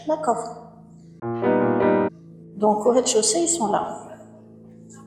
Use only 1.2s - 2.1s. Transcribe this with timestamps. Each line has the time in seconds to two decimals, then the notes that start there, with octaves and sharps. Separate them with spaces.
1.22 A#2
1.42 G3 B3 D#4
1.60 A#2
1.80 G3 B3 D#4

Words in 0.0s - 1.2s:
D'accord.